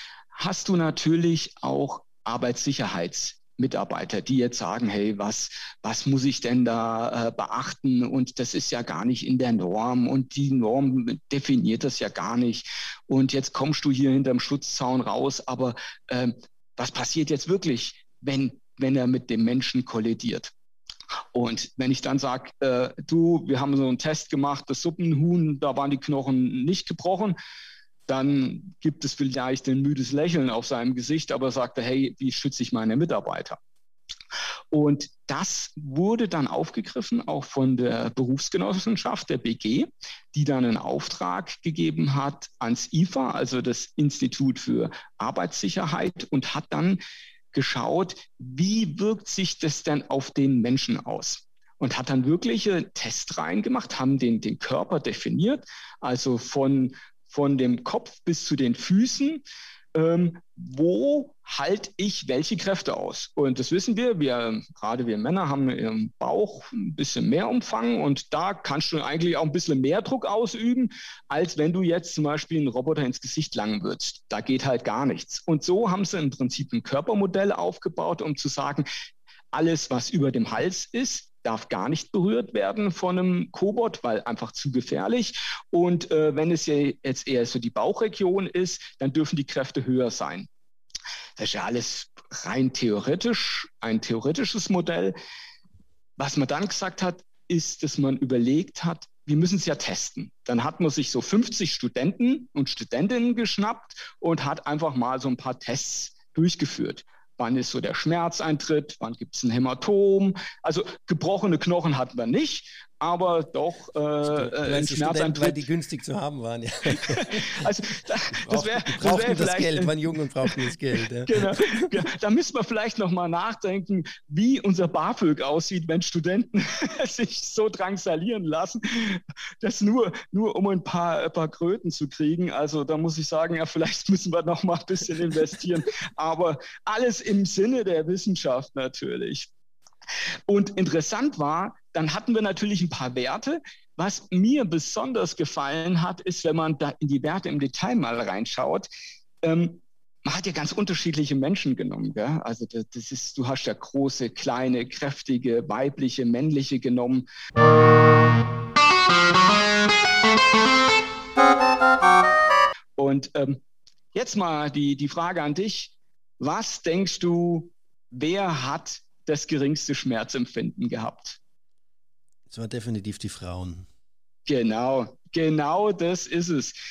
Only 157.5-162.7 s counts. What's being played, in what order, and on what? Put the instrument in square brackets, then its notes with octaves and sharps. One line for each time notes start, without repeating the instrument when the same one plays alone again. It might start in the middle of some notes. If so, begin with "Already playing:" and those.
[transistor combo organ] A#2 [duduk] D#3 [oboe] D5
[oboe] F#4
[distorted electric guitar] D4
F#4
F3
F#3
G#3
G#4
F#5
A3
C5
A3
C4
A4
[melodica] C4 C#4 G#4 F#5
C4 A5
C4 F5
F#3 G5 C#6 D6
D#5
C#5 D5 B5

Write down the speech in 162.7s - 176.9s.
Und ähm, jetzt mal die, die Frage an dich. Was denkst du, wer hat das geringste Schmerzempfinden gehabt? Das waren definitiv die Frauen. Genau, genau das ist es.